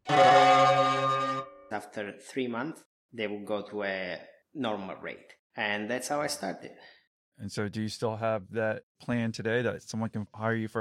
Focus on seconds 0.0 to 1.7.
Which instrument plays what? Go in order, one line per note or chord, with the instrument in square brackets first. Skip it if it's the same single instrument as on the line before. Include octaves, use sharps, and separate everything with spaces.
[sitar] C#3 [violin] F#5
[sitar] C3
B2
C3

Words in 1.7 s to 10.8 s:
after three months, they would go to a normal rate. And that's how I started. And so do you still have that plan today that someone can hire you for